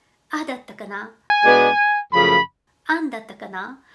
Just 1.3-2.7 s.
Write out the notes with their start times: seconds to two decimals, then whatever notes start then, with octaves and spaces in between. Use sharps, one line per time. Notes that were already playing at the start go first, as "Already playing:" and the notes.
Already playing: G#5
1.43 B2 G#3 B3 D4
2.12 F#2 C#3 F3 A3 B5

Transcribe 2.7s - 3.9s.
あんだったかな？